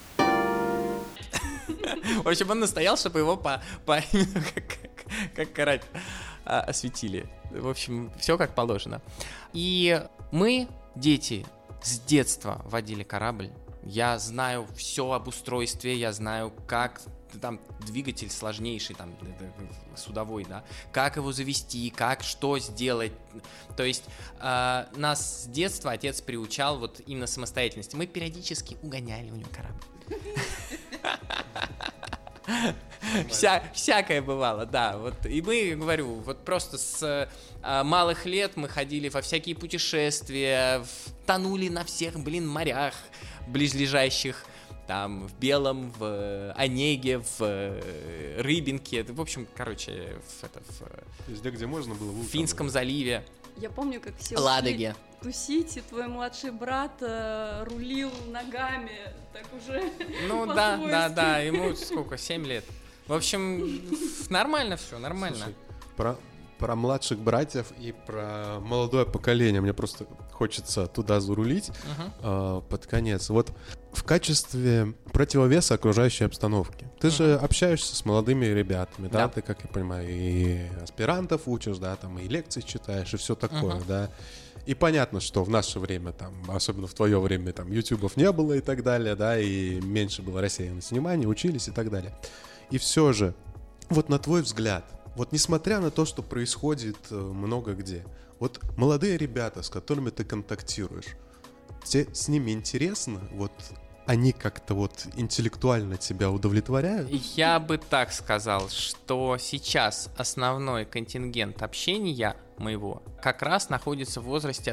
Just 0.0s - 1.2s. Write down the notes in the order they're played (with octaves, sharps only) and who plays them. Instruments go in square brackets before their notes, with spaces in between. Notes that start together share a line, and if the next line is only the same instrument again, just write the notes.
[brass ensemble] D2 G3 A#4 [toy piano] C#4 E4 [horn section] F4 [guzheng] D5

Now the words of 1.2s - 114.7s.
В общем, он настоял, чтобы его по, по как, как карась а, осветили. В общем, все как положено. И мы, дети, с детства водили корабль. Я знаю все об устройстве, я знаю, как там двигатель сложнейший, там это, судовой, да, как его завести, как что сделать. То есть э, нас с детства отец приучал вот именно самостоятельности. Мы периодически угоняли у него корабль. Вся, всякое бывало, да. Вот, и мы, говорю, вот просто с а, малых лет мы ходили во всякие путешествия, в- тонули на всех, блин, морях близлежащих. Там в Белом, в э, Онеге, в э, Рыбинке, в общем, короче, в, это, в, э, Везде, где можно было, в Финском заливе, Я помню, как все Ладоге. тусить, и твой младший брат э, рулил ногами, так уже Ну да, да, да, ему сколько, 7 лет. В общем, нормально все, нормально. Слушай, про, про младших братьев и про молодое поколение. Мне просто хочется туда зарулить Мгм. а, под конец. Вот в качестве противовеса окружающей обстановки. Ты же общаешься с молодыми ребятами, да? Да. Ты, как я понимаю, и аспирантов учишь, да, там и лекции читаешь, и все такое, Мгм. да. И понятно, что в наше время, там, особенно в твое время, там, ютубов не было и так далее, да, и меньше было рассеянности внимания, учились и так далее. И все же, вот на твой взгляд, вот несмотря на то, что происходит э, много где, вот молодые ребята, с которыми ты контактируешь, тебе с ними интересно, вот они как-то вот интеллектуально тебя удовлетворяют? Я бы так сказал, что сейчас основной контингент общения моего как раз находится в возрасте